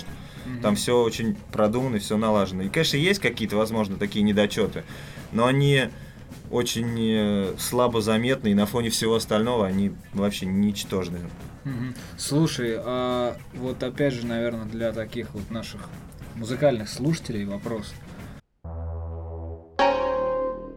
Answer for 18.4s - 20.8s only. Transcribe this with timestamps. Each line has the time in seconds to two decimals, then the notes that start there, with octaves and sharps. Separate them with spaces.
18.64 E2
19.79 D#1 C#4 C5 C#5 G5 A#5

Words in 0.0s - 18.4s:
Mm-hmm. Там все очень продумано, все налажено. И, конечно, есть какие-то, возможно, такие недочеты, но они очень э, слабо заметны, и на фоне всего остального они вообще ничтожны. Угу. Слушай, а вот опять же, наверное, для таких вот наших музыкальных слушателей вопрос.